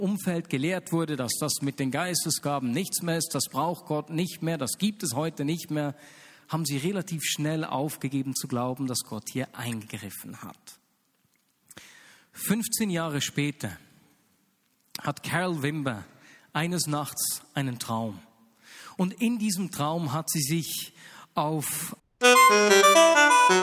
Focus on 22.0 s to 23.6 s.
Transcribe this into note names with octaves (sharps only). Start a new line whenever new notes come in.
B3
C6
G#3
G3
D5
E4
D4
B4
F#3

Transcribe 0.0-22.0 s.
Umfeld gelehrt wurde, dass das mit den Geistesgaben nichts mehr ist, das braucht Gott nicht mehr, das gibt es heute nicht mehr, haben sie relativ schnell aufgegeben zu glauben, dass Gott hier eingegriffen hat. 15 Jahre später hat Carol Wimber eines Nachts einen Traum. Und in diesem Traum hat sie sich auf